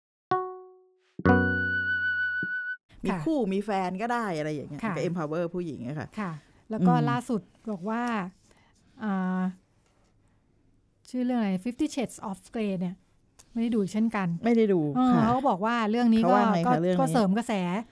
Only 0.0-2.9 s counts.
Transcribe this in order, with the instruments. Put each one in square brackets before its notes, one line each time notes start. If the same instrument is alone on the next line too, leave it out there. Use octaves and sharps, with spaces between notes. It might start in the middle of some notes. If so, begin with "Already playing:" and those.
[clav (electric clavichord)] F#4
[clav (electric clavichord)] F#2 B3 [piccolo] F#6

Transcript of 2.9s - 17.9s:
มีค่ะคู่มีแฟนก็ได้อะไรอย่างเงี้ยค่ะก็ empower ผู้หญิงอะค่ะค่ะ แล้วก็อืมล่าสุดบอกว่าอ่า ชื่อเรื่องอะไร Fifty Shades of Grey เนี่ย ไม่ได้ดูอีกเช่นกัน ไม่ได้ดูเออค่ะเขาก็บอกว่าเรื่องนี้เขาก็ว่าไงก็คะเรื่องนี้ก็เสริมกระแส